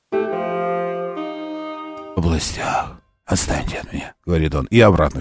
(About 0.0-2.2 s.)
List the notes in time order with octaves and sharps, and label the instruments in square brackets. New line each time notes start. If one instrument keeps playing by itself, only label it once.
[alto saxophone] A3 [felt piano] G4
[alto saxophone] F3
D#4